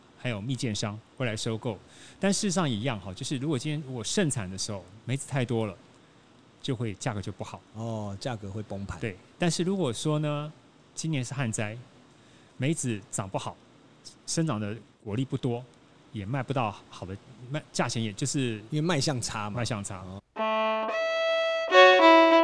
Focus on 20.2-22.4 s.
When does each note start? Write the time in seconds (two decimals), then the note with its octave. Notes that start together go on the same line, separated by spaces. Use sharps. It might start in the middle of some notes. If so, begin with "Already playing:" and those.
20.37 A3
20.90 E5
21.70 F#4 C#5
22.01 E4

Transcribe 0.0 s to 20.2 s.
还有蜜饯商会来收购。但事实上一样哈，就是如果今天如果盛产的时候，梅子太多了。就会价格就不好哦，价格会崩盘。对，但是如果说呢，今年是旱灾，梅子长不好，生长的果粒不多，也卖不到好的卖价钱，也就是因为卖相差嘛，卖相差，